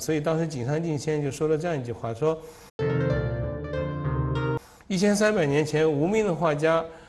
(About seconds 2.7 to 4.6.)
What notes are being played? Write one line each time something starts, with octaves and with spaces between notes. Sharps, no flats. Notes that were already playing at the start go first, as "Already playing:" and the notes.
F2 C3 D#3 A4
A#4
C5
C2 A#2 D5
D#2 D3
D5
F2 D3 C5
D2 C3 D#3
C3 D#3 A#4